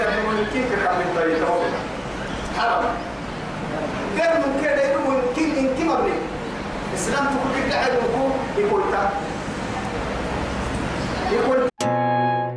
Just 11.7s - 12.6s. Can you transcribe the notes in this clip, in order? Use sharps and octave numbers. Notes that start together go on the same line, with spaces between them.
F2 B2 G#5